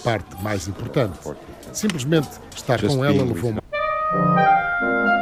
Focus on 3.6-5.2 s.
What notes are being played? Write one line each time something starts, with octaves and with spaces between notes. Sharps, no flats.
D5
D#5
G2 D3 F3
G5
F5
A#2 G#3 C4
F5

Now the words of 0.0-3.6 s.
parte mais importante. Simplesmente estar com ela levou-me